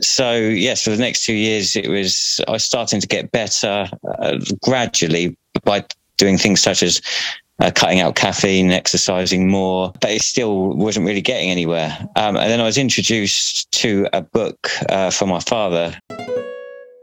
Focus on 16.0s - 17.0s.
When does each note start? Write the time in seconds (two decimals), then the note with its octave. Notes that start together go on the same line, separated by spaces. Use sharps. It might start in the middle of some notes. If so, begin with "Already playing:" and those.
16.10 E5
16.19 F5
16.27 B4
16.36 C#5